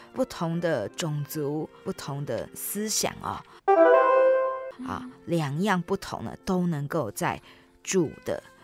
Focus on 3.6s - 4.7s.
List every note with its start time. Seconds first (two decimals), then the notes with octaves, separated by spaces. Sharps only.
3.68 G4
3.76 E4
3.85 B4
3.94 C5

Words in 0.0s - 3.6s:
不同的种族、不同的思想啊，